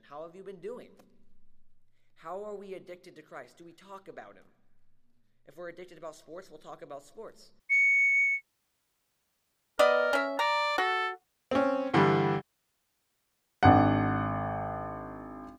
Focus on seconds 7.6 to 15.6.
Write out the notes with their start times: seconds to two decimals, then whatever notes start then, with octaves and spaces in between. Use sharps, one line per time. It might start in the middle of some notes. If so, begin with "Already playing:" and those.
7.70 C#7
9.79 B3 A#4 D5 D#5
10.13 C#4 E5
10.39 D5 A#5
10.78 F#4 A4
11.51 C4 C#4
11.94 G2 D3 E3 G3
13.63 G#1 D4 F#5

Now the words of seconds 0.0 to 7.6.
How have you been doing? How are we addicted to Christ? Do we talk about Him? If we're addicted about sports, we'll talk about sports.